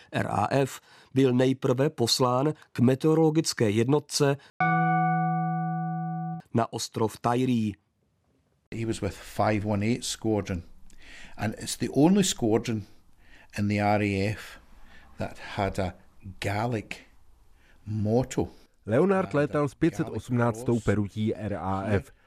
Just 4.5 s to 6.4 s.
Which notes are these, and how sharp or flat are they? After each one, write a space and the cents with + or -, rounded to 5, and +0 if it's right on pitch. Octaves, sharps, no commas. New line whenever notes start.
E3 +0 F#5 +0 D6 -10